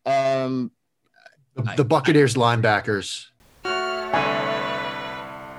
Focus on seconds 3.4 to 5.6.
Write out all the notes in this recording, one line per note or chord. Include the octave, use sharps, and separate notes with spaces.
A3 F#4 C#5 F6
C2 D3 B4 G#5